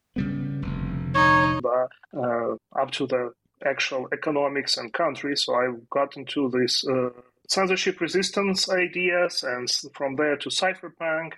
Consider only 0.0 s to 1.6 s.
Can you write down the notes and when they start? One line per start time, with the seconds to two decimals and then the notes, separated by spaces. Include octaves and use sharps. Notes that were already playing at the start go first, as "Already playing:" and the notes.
0.16 C#3 G3 B3
0.62 F1 D2
1.15 D#4 C#5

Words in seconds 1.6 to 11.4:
the uh, up to the actual economics and country. So I got into this uh, censorship resistance ideas, and from there to cypherpunk,